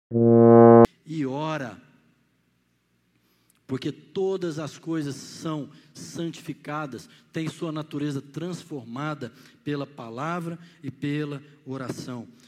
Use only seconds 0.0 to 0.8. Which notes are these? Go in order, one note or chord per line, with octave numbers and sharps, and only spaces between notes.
A#2